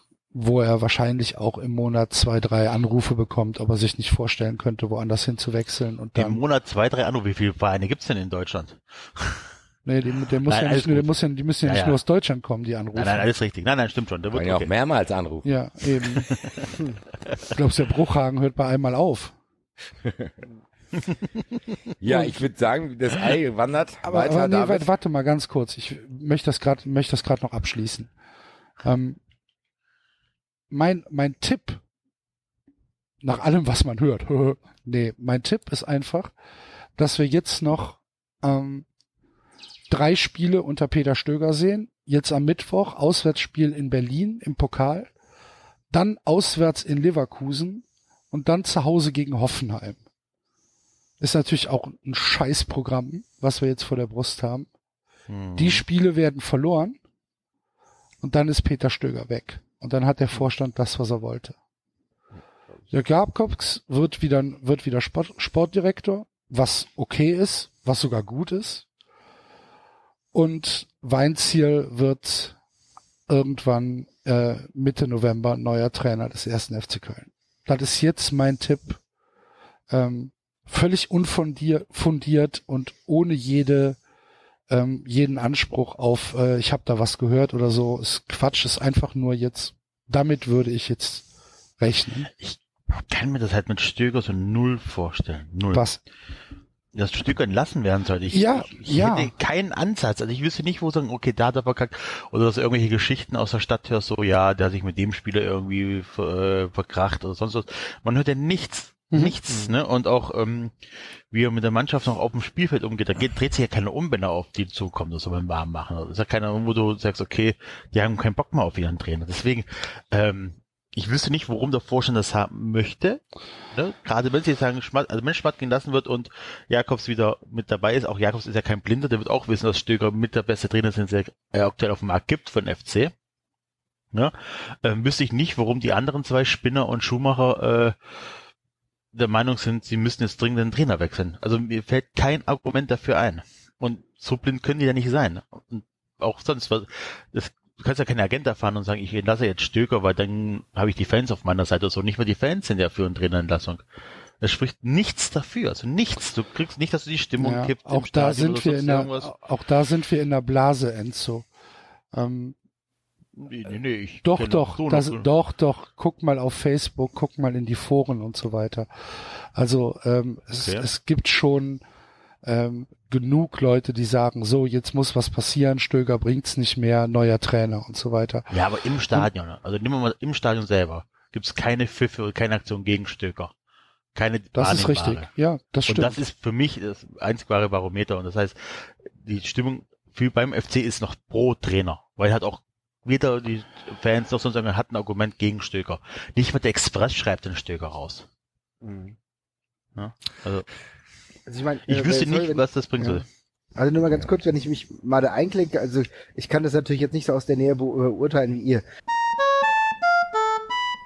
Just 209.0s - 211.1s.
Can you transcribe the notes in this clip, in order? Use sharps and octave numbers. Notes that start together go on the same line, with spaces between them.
A#5
C#5
A5
F5
A4
B5